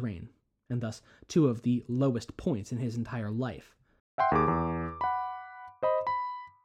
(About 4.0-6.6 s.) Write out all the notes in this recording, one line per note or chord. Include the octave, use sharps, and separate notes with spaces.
E5 F#5 G5 C6
D#2 G#4 D6
E2
F#5 B5
C5 D#5 B5
B5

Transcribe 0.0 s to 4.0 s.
reign, and thus two of the lowest points in his entire life,